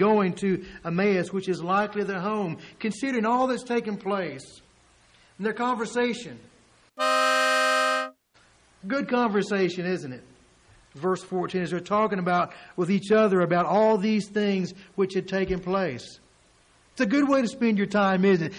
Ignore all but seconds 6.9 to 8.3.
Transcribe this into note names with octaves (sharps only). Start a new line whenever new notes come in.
C4 D#5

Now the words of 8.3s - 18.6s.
Good conversation, isn't it? Verse 14, as they're talking about with each other about all these things which had taken place. It's a good way to spend your time, isn't it?